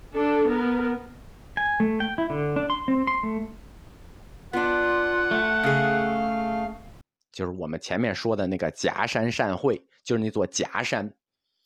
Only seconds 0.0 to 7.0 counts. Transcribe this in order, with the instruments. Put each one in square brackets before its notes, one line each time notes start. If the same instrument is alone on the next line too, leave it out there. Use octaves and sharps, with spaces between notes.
[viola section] D4 A4
B3 A#4
[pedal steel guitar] G#5
A3
G5
E4
D3
D4
C6
C4
C6
A3
[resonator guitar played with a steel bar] B3 D4 [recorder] F4 [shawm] F#5
[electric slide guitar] A3
[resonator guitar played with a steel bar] C#3 G#4 [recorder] F5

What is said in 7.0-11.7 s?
就是我们前面说的那个夹山善会。就是那座夹山，